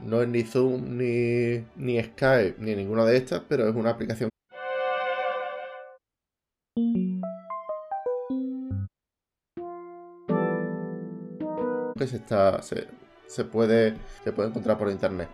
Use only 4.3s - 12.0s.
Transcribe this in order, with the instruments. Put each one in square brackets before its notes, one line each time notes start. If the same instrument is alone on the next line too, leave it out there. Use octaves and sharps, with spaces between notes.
[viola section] C5 D5 F#5
[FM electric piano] A#3
F#3
E5
C6
D#5
G5
B4
C4
G2
[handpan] F4
E3 F3 G3 B3 A4 D5
D#4
B3 A#4 B4